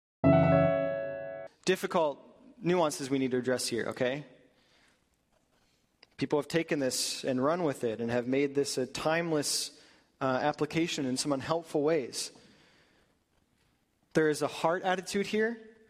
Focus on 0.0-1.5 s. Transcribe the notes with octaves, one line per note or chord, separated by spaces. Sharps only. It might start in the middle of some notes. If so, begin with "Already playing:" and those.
F#2 C#3 E3 C#4 E5
F#5
E5
C#5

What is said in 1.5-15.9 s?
difficult nuances we need to address here, okay? People have taken this and run with it and have made this a timeless uh, application in some unhelpful ways. There is a heart attitude here